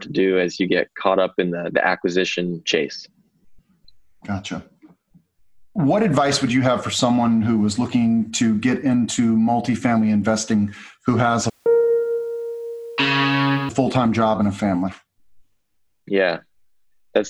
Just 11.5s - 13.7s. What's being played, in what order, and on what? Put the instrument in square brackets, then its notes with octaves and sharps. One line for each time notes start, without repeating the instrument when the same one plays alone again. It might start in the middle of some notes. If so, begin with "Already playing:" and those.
[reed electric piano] A#4
[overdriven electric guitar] C#3